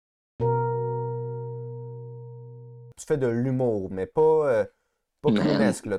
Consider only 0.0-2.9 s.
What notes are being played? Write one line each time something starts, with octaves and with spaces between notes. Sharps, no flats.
B2 A#4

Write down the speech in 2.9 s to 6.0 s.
Tu fais de l'humour, mais pas, euh, pas clownesque, là.